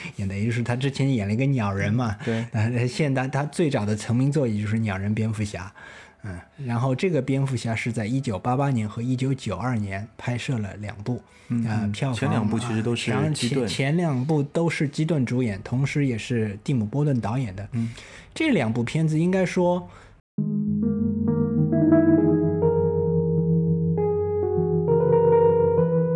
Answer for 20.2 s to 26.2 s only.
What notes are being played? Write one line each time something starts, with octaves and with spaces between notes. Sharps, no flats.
D#3 G#3
F#2
A#3
F#2
D#3 A#3
D#3
E4
D#4
F#2 E4
E3 G#4
F#2
A#4
F#2
E3
E3
F#2
F#2 G#4
F#2
F#4
E3
C#3 A#4
B4
F#2 A#4
A#4
F#2
E3 B4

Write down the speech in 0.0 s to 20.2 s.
演的，也就是他之前演了一个鸟人嘛，对。呃，现在他最早的成名作也就是鸟人蝙蝠侠。嗯，然后这个蝙蝠侠是在一九八八年和一九九二年拍摄了两部，嗯票房前两部其实都是基顿前前两部都是基顿主演，同时也是蒂姆·波顿导演的。嗯，这两部片子应该说，